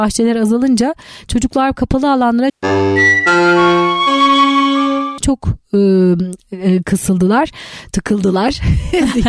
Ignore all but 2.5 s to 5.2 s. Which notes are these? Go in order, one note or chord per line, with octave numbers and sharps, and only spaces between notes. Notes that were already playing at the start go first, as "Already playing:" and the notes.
G2
B6
F3 F6
C#6
C#4
D6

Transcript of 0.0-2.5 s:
bahçeler azalınca çocuklar kapalı alanlara